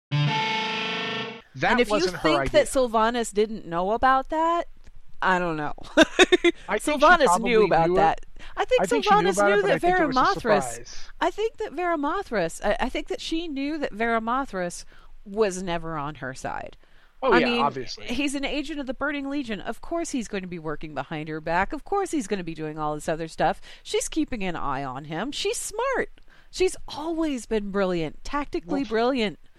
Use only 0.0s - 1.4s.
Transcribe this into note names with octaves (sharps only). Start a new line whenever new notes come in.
D3
A#3 A4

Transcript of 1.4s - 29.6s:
That and if you wasn't her think idea. that Sylvanas didn't know about that, I don't know. I Sylvanas knew about knew that. I think I think knew Sylvanas it, knew that think it Varimathras. surprise. I think that Varimathras. I, I think that she knew that Varimathras was never on her side. Oh I yeah, mean, obviously. he's an agent of the Burning Legion. Of course, he's going to be working behind her back. Of course, he's going to be doing all this other stuff. She's keeping an eye on him. She's smart. She's always been brilliant, tactically Well, brilliant.